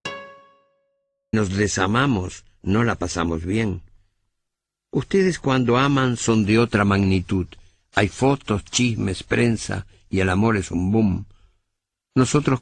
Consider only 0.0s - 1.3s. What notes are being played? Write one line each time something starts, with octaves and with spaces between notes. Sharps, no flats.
C#5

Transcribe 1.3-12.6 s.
nos desamamos no la pasamos bien. Ustedes cuando aman son de otra magnitud. Hay fotos, chismes, prensa y el amor es un boom. Nosotros